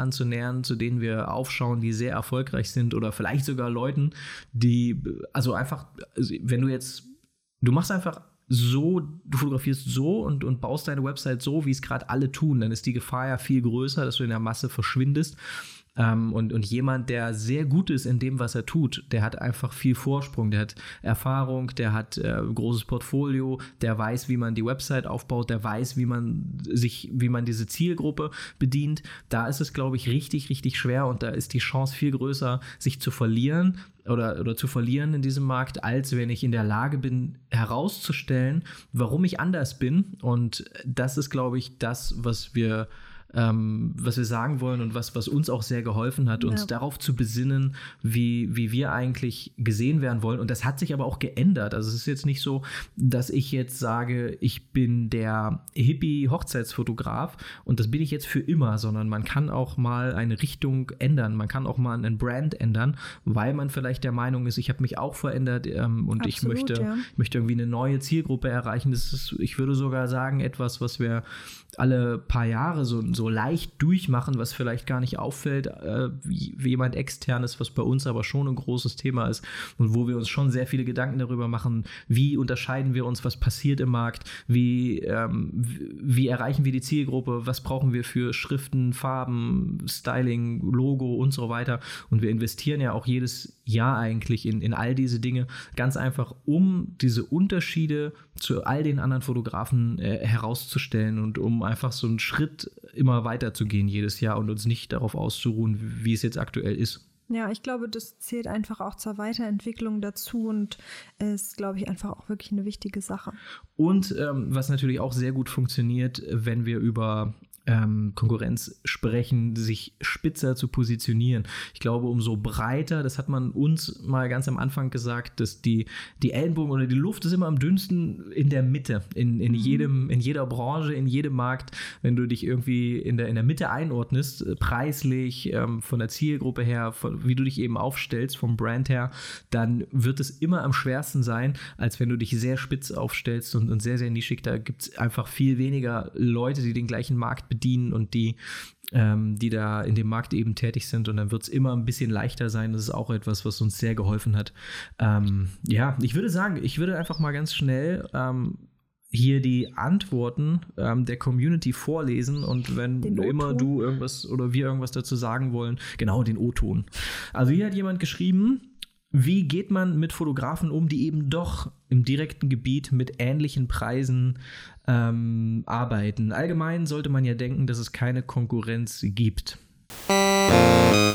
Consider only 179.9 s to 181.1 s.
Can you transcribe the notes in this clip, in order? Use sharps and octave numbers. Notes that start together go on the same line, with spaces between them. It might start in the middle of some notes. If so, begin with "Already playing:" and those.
G3 B6
F2 A#2 F3
G#2 D#6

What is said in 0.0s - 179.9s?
anzunähern, zu denen wir aufschauen, die sehr erfolgreich sind oder vielleicht sogar Leuten, die, also einfach, also wenn du jetzt Du machst einfach so, du fotografierst so und, und baust deine Website so, wie es gerade alle tun, dann ist die Gefahr ja viel größer, dass du in der Masse verschwindest. Ähm, und, und jemand, der sehr gut ist in dem, was er tut, der hat einfach viel Vorsprung, der hat Erfahrung, der hat äh, großes Portfolio, der weiß, wie man die Website aufbaut, der weiß, wie man sich, wie man diese Zielgruppe bedient. Da ist es, glaube ich, richtig, richtig schwer und da ist die Chance viel größer, sich zu verlieren oder, oder zu verlieren in diesem Markt, als wenn ich in der Lage bin, herauszustellen, warum ich anders bin. Und das ist, glaube ich, das, was wir ähm, was wir sagen wollen und was, was uns auch sehr geholfen hat, uns ja. darauf zu besinnen, wie, wie wir eigentlich gesehen werden wollen. Und das hat sich aber auch geändert. Also es ist jetzt nicht so, dass ich jetzt sage, ich bin der Hippie-Hochzeitsfotograf und das bin ich jetzt für immer, sondern man kann auch mal eine Richtung ändern. Man kann auch mal einen Brand ändern, weil man vielleicht der Meinung ist, ich habe mich auch verändert ähm, und Absolut, ich möchte, ja. möchte irgendwie eine neue Zielgruppe erreichen. Das ist, ich würde sogar sagen, etwas, was wir alle paar Jahre so, so so leicht durchmachen, was vielleicht gar nicht auffällt, äh, wie, wie jemand externes, was bei uns aber schon ein großes Thema ist und wo wir uns schon sehr viele Gedanken darüber machen, wie unterscheiden wir uns, was passiert im Markt, wie, ähm, wie erreichen wir die Zielgruppe, was brauchen wir für Schriften, Farben, Styling, Logo und so weiter. Und wir investieren ja auch jedes Jahr eigentlich in, in all diese Dinge, ganz einfach, um diese Unterschiede zu all den anderen Fotografen äh, herauszustellen und um einfach so einen Schritt immer weiter zu gehen jedes Jahr und uns nicht darauf auszuruhen, wie es jetzt aktuell ist. Ja, ich glaube, das zählt einfach auch zur Weiterentwicklung dazu und ist, glaube ich, einfach auch wirklich eine wichtige Sache. Und ähm, was natürlich auch sehr gut funktioniert, wenn wir über ähm, Konkurrenz sprechen, sich spitzer zu positionieren. Ich glaube, umso breiter, das hat man uns mal ganz am Anfang gesagt, dass die, die Ellenbogen oder die Luft ist immer am dünnsten in der Mitte, in, in, mhm. jedem, in jeder Branche, in jedem Markt. Wenn du dich irgendwie in der, in der Mitte einordnest, äh, preislich, ähm, von der Zielgruppe her, von, wie du dich eben aufstellst, vom Brand her, dann wird es immer am schwersten sein, als wenn du dich sehr spitz aufstellst und, und sehr, sehr nischig. Da gibt es einfach viel weniger Leute, die den gleichen Markt bedienen und die, ähm, die da in dem Markt eben tätig sind. Und dann wird es immer ein bisschen leichter sein. Das ist auch etwas, was uns sehr geholfen hat. Ähm, ja, ich würde sagen, ich würde einfach mal ganz schnell ähm, hier die Antworten ähm, der Community vorlesen und wenn immer du irgendwas oder wir irgendwas dazu sagen wollen, genau den O-Ton. Also hier hat jemand geschrieben, wie geht man mit Fotografen um, die eben doch im direkten Gebiet mit ähnlichen Preisen ähm, arbeiten? Allgemein sollte man ja denken, dass es keine Konkurrenz gibt.